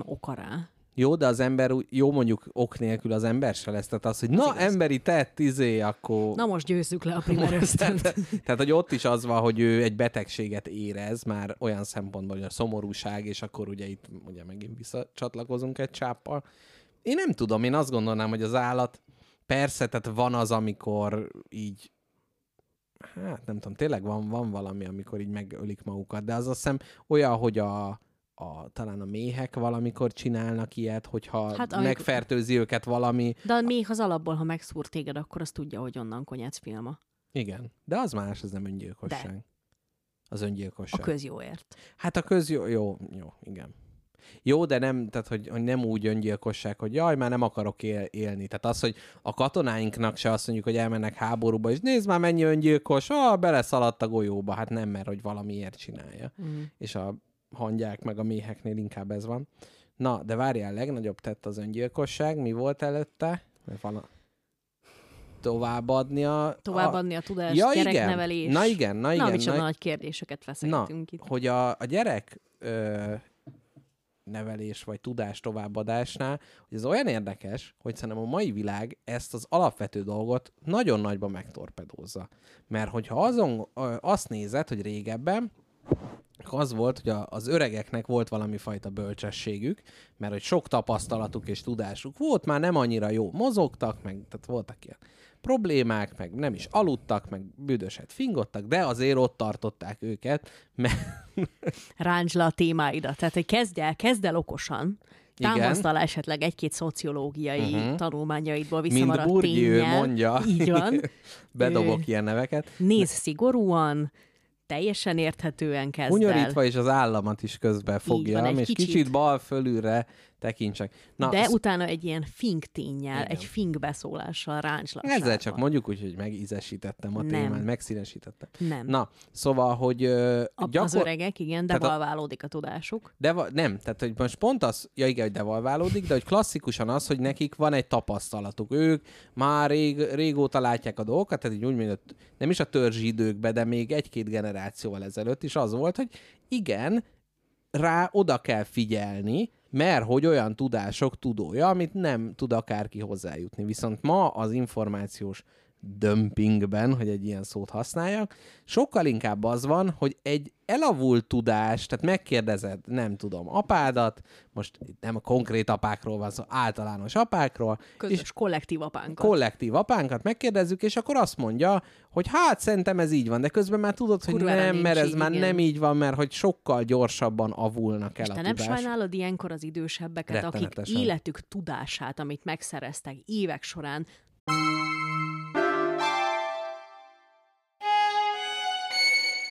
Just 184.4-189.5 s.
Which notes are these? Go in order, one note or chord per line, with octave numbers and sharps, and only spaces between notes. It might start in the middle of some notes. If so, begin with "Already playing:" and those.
D#3 C6 E6 C7 C#7
D4 F4 G4 E5
E5 G5 A5 C6 D6
G#4
F#5
C#7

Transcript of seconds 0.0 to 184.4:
oka rá. Jó, de az ember, jó mondjuk ok nélkül az ember se lesz. Tehát az, hogy na, igaz. emberi tett, izé, akkor... Na most győzzük le a primer ösztönt. Tehát, hogy ott is az van, hogy ő egy betegséget érez, már olyan szempontból, hogy a szomorúság, és akkor ugye itt ugye megint visszacsatlakozunk egy csáppal. Én nem tudom, én azt gondolnám, hogy az állat, persze, tehát van az, amikor így hát nem tudom, tényleg van, van valami, amikor így megölik magukat, de az azt hiszem olyan, hogy a, a, talán a méhek valamikor csinálnak ilyet, hogyha hát, amikor- megfertőzi őket valami. De még az alapból, ha megszúr téged, akkor azt tudja, hogy onnan konyec filma. Igen, de az más, az nem öngyilkosság. De. Az A öngyilkosság. közjóért. Hát a köz jó, jó, jó, igen. Jó, de nem, tehát hogy, hogy nem úgy öngyilkosság, hogy jaj, már nem akarok él, élni. Tehát az, hogy a katonáinknak se azt mondjuk, hogy elmennek háborúba, és nézd már mennyi öngyilkos, ah, beleszaladt a golyóba. Hát nem, mert hogy valamiért csinálja. Mm. És a hangyák meg a méheknél inkább ez van. Na, de várjál, legnagyobb tett az öngyilkosság. Mi volt előtte? Mert van a... Továbbadni a... Továbbadni a tudást, Ja, igen. gyereknevelés. Na igen, na igen, Na, micsoda na- nagy kérdéseket Na, feszegetünk itt. hogy a, a gyerek ö, nevelés vagy tudás továbbadásnál, hogy ez olyan érdekes, hogy szerintem a mai világ ezt az alapvető dolgot nagyon nagyban megtorpedózza. Mert hogyha azon azt nézed, hogy régebben az volt, hogy az öregeknek volt valami fajta bölcsességük, mert hogy sok tapasztalatuk és tudásuk volt, már nem annyira jó mozogtak, meg tehát voltak ilyen problémák, meg nem is aludtak, meg büdöset fingottak, de azért ott tartották őket, mert Ráncs le a témáidat. Tehát, hogy kezdj el, kezd el okosan, Igen. támaszd alá esetleg egy-két szociológiai uh-huh. tanulmányaidból visszamaradt Bourdieu tényel. mondja, Így van. bedobok Ö, ilyen neveket, Nézz szigorúan, teljesen érthetően kezd el. hunyorítva és az államat is közbe fogja, és kicsit. kicsit bal fölülre tekintsek. Na, De sz- utána egy ilyen fink tényel, Igen. egy fink beszólással ráncs le a Ezzel csak mondjuk úgy, hogy megízesítettem a Nem. témát, megszínesítettem. Nem. Na, szóval, hogy ö, A, Az gyakor... öregek, igen, Tehát a- devalválódik a tudásuk. De nem, tehát hogy most pont az, ja igen, hogy devalválódik, de hogy klasszikusan az, hogy nekik van egy tapasztalatuk. Ők már rég, régóta látják a dolgokat, tehát így úgy, mint nem is a törzsi időkben, de még egy-két generációval ezelőtt is az volt, hogy igen, rá oda kell figyelni, mert hogy olyan tudások tudója, amit nem tud akárki hozzájutni. Viszont ma az információs dömpingben, hogy egy ilyen szót használjak, sokkal inkább az van, hogy egy elavult tudás, tehát megkérdezed, nem tudom, apádat, most nem a konkrét apákról van szó, általános apákról, Közös és kollektív apánkat. kollektív apánkat megkérdezzük, és akkor azt mondja, hogy hát szerintem ez így van, de közben már tudod, hogy Kurvára nem, nincs mert ez így, már igen. nem így van, mert hogy sokkal gyorsabban avulnak el És a te nem tudás. sajnálod ilyenkor az idősebbeket, akik életük tudását, amit megszereztek évek során,